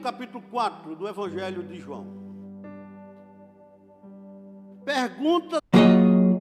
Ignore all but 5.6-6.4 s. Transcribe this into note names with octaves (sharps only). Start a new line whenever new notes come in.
F#3 A#3 F4 G#4 C#5 D#5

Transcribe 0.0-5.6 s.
capítulo 4 do Evangelho de João, Pergunta